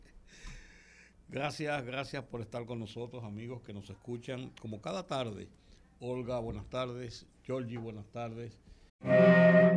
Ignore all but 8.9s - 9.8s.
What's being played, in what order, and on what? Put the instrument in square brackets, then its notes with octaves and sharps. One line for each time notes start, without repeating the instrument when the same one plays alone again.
[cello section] C3 F3 F#3 [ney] D#5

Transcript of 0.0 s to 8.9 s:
gracias, gracias por estar con nosotros, amigos que nos escuchan como cada tarde. Olga, buenas tardes. Georgie, buenas tardes.